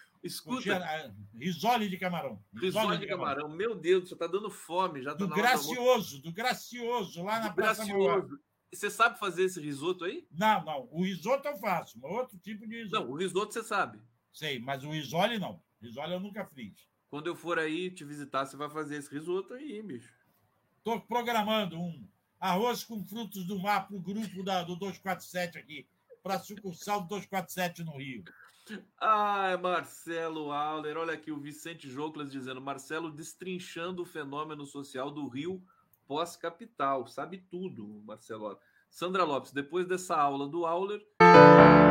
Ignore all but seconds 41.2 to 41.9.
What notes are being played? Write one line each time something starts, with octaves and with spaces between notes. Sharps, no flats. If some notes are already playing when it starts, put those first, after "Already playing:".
Already playing: F3 A4
D3 B4
D2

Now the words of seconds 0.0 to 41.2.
Escuta. Ah, risole de camarão. Risole, risole de, camarão. camarão. Meu Deus, você está dando fome. Já tá do Gracioso, do Gracioso, lá na do Praça Gracioso. Você sabe fazer esse risoto aí? Não, não. O risoto eu faço, outro tipo de risoto. Não, o risoto você sabe. Sei, mas o risole não. Risole eu nunca fiz. Quando eu for aí te visitar, você vai fazer esse risoto aí, bicho. Estou programando um arroz com frutos do mar para o grupo da, do 247 aqui, para sucursal do 247 no Rio. Ah, Marcelo Auler, olha aqui o Vicente Joclas dizendo: Marcelo destrinchando o fenômeno social do Rio pós-capital, sabe tudo, Marcelo. Sandra Lopes, depois dessa aula do Auler,